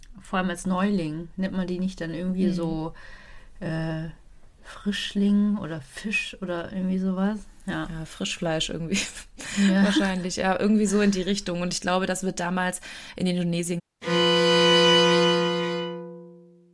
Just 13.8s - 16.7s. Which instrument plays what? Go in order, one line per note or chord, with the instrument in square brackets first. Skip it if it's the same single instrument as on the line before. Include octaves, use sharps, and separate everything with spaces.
[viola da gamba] F3 B4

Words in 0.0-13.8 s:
Vor allem als Neuling nimmt man die nicht dann irgendwie hm. so äh, Frischling oder Fisch oder irgendwie sowas. Ja, ja Frischfleisch irgendwie. Ja. Wahrscheinlich, ja, irgendwie so in die Richtung. Und ich glaube, das wird damals in Indonesien